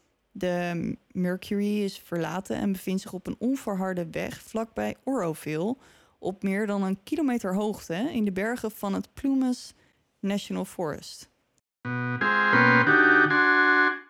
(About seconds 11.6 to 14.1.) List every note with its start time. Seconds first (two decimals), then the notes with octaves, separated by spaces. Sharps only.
11.85 B2
12.21 G#3 C4 F4 G#4
12.53 B2 A#3 C#4 B4 G5 C6
12.87 D3 D#4 F#4 G4
13.30 D4 F#4 G#5 C6